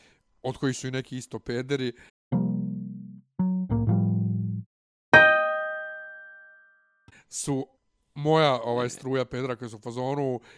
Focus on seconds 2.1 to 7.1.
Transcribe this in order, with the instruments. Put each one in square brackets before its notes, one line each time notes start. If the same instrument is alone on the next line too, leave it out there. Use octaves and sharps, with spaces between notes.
[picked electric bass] C3 F3 G3 A#3
F#3
C2 A2 A#3
A2 F3 G3
[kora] D#5 G5 [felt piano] G6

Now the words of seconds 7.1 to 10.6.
su moja ovaj struja pedra koji su u fazonu